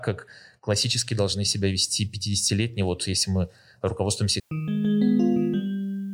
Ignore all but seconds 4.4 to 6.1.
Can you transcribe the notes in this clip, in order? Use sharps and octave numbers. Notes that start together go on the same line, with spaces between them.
D#3
G#3
G#3
B3
F4
D#3
G3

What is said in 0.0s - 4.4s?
как классически должны себя вести 50-летние, вот если мы руководствуемся